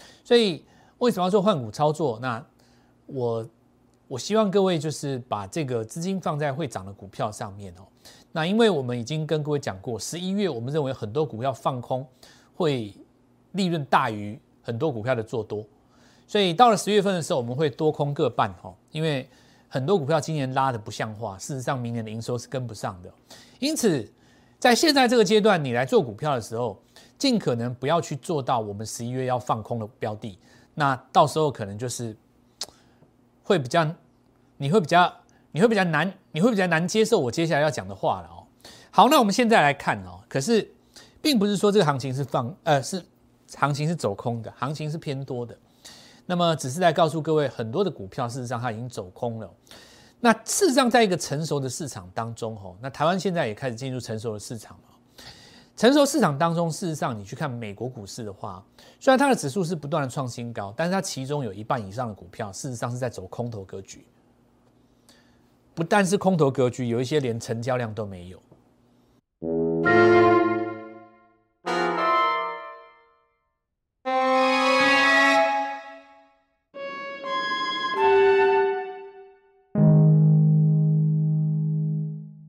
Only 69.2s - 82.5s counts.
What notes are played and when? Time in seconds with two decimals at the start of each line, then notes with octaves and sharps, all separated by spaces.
69.42 E2
69.86 A2 F4 F6 A#6
71.66 F3 B3 E4 F#4 G#4 A#4
71.97 A#4 D5 E5 C6
74.06 C4 C#6
74.38 C#5 G#5 B5 C#6 D#6
74.80 C#4 E5 A#6
76.77 C#5
77.27 C6 G#6
77.97 G4 F#5 A5
79.75 D#3 G#3